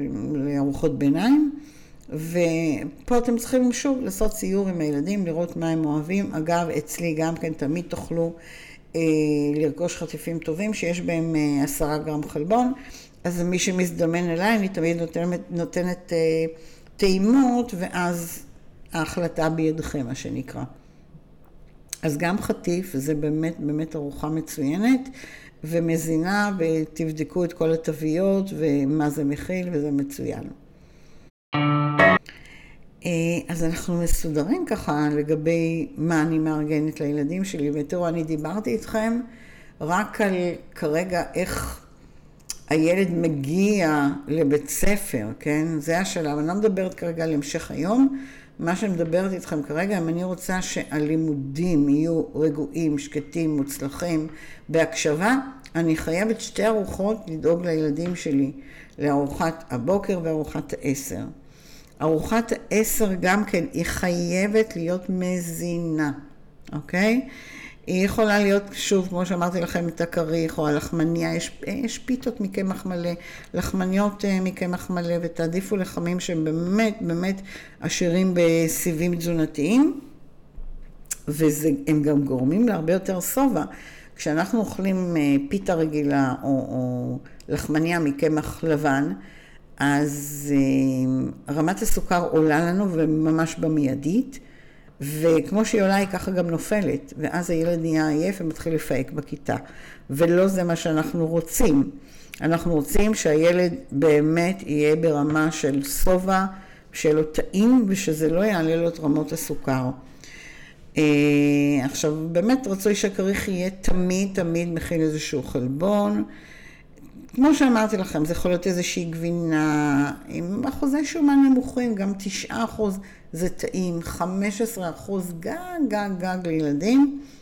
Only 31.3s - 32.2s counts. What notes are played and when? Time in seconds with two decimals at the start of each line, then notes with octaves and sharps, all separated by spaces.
31.54 D3
31.99 F#2 F#4 C#5 D#5 E5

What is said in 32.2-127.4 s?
אה, אז אנחנו מסודרים ככה לגבי מה אני מארגנת לילדים שלי, ותראו, אני דיברתי איתכם רק על כרגע איך הילד מגיע לבית ספר, כן? זה השלב. אני לא מדברת כרגע על המשך היום. מה שאני מדברת איתכם כרגע, אם אני רוצה שהלימודים יהיו רגועים, שקטים, מוצלחים, בהקשבה, אני חייבת שתי ארוחות לדאוג לילדים שלי, לארוחת הבוקר וארוחת העשר. ארוחת העשר גם כן, היא חייבת להיות מזינה, אוקיי? היא יכולה להיות, שוב, כמו שאמרתי לכם, את הכריך או הלחמניה, יש, יש פיתות מקמח מלא, לחמניות אה, מקמח מלא, ותעדיפו לחמים שהם באמת באמת עשירים בסיבים תזונתיים, והם גם גורמים להרבה יותר שובע. כשאנחנו אוכלים אה, פיתה רגילה או, או לחמניה מקמח לבן, אז אה, רמת הסוכר עולה לנו וממש במיידית. וכמו שהיא עולה היא ככה גם נופלת, ואז הילד נהיה עייף ומתחיל לפהק בכיתה. ולא זה מה שאנחנו רוצים. אנחנו רוצים שהילד באמת יהיה ברמה של שובע, שיהיה לו טעים, ושזה לא יעלה לו את רמות הסוכר. אה, עכשיו, באמת רצוי שהכריך יהיה תמיד תמיד מכיל איזשהו חלבון. כמו שאמרתי לכם, זה יכול להיות איזושהי גבינה עם אחוזי שומן נמוכים, גם 9% זה טעים, 15% גג גג גג לילדים,